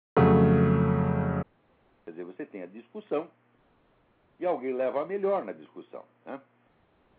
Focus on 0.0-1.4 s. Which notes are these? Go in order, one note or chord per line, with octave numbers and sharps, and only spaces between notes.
F2 C#3 F#3 A3